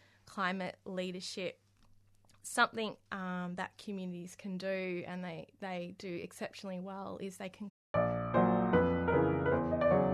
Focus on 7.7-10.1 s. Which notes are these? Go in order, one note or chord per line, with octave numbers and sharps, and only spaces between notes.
A#1 D5
A#2 F#3 C5
F2 B4
A#4
C#3 E3 B4
B4
E2 C5
D#5
D5
C#3 F#3 C#5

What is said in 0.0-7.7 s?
climate leadership, something um, that communities can do and they, they do exceptionally well is they can